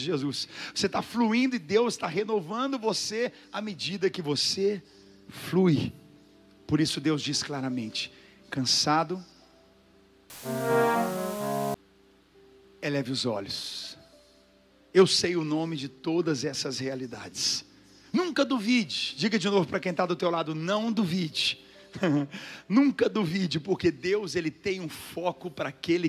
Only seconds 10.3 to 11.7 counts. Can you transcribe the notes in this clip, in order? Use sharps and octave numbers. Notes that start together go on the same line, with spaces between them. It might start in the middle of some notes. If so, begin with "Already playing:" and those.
C3 A#3
D#3
F#3
G#3
C#3